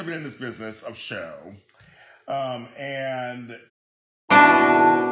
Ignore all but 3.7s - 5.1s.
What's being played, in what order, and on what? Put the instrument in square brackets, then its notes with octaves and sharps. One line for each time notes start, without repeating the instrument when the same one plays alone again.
[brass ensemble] G#1 E4 A5 [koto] B2 D4